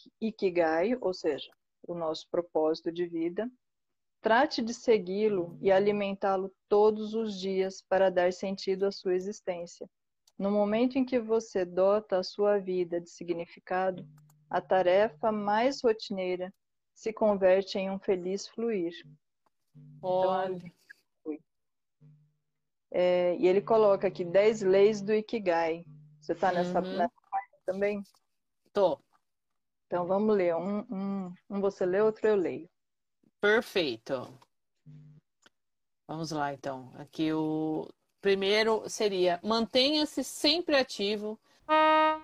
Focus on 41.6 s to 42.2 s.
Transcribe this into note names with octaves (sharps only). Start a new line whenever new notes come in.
D#4